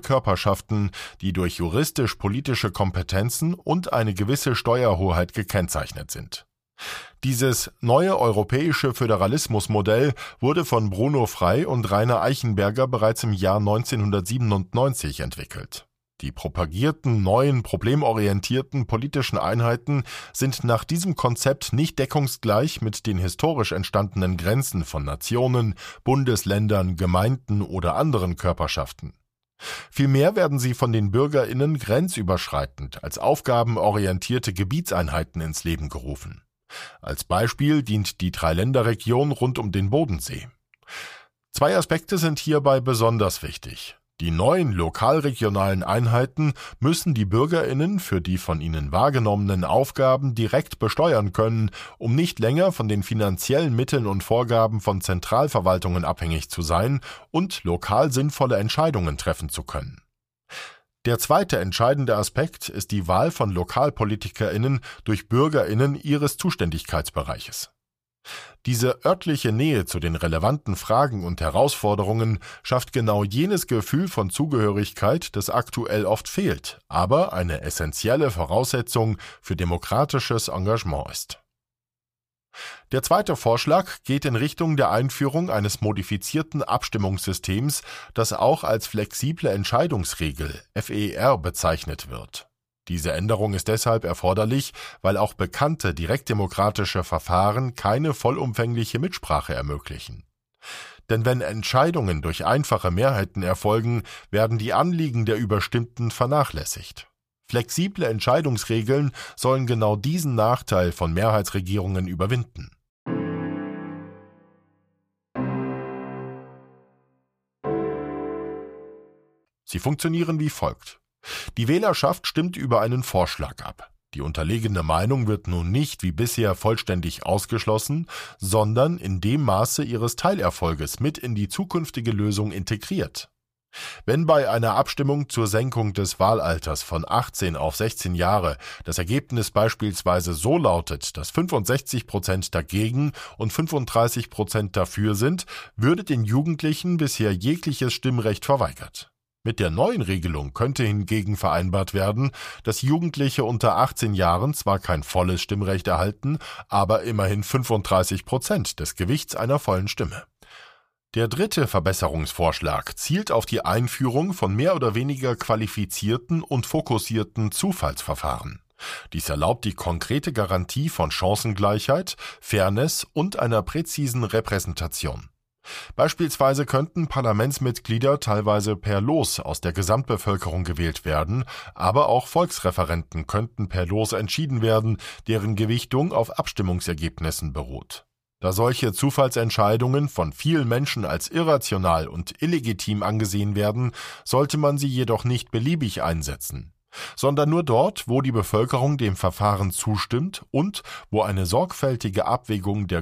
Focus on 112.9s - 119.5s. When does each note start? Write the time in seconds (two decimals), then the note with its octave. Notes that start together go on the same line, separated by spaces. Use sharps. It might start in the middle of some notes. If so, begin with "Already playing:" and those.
113.06 G2 E3 A3 C4
115.35 C2 C3 G3 C4
117.64 D2 D3 G3 E4 C5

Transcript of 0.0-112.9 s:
Körperschaften, die durch juristisch-politische Kompetenzen und eine gewisse Steuerhoheit gekennzeichnet sind dieses neue europäische Föderalismusmodell wurde von Bruno Frey und Rainer Eichenberger bereits im Jahr 1997 entwickelt. Die propagierten neuen problemorientierten politischen Einheiten sind nach diesem Konzept nicht deckungsgleich mit den historisch entstandenen Grenzen von Nationen, Bundesländern, Gemeinden oder anderen Körperschaften. Vielmehr werden sie von den Bürgerinnen grenzüberschreitend als aufgabenorientierte Gebietseinheiten ins Leben gerufen. Als Beispiel dient die Dreiländerregion rund um den Bodensee. Zwei Aspekte sind hierbei besonders wichtig. Die neuen lokalregionalen Einheiten müssen die Bürgerinnen für die von ihnen wahrgenommenen Aufgaben direkt besteuern können, um nicht länger von den finanziellen Mitteln und Vorgaben von Zentralverwaltungen abhängig zu sein und lokal sinnvolle Entscheidungen treffen zu können. Der zweite entscheidende Aspekt ist die Wahl von Lokalpolitikerinnen durch Bürgerinnen ihres Zuständigkeitsbereiches. Diese örtliche Nähe zu den relevanten Fragen und Herausforderungen schafft genau jenes Gefühl von Zugehörigkeit, das aktuell oft fehlt, aber eine essentielle Voraussetzung für demokratisches Engagement ist. Der zweite Vorschlag geht in Richtung der Einführung eines modifizierten Abstimmungssystems, das auch als flexible Entscheidungsregel FER bezeichnet wird. Diese Änderung ist deshalb erforderlich, weil auch bekannte direktdemokratische Verfahren keine vollumfängliche Mitsprache ermöglichen. Denn wenn Entscheidungen durch einfache Mehrheiten erfolgen, werden die Anliegen der Überstimmten vernachlässigt. Flexible Entscheidungsregeln sollen genau diesen Nachteil von Mehrheitsregierungen überwinden.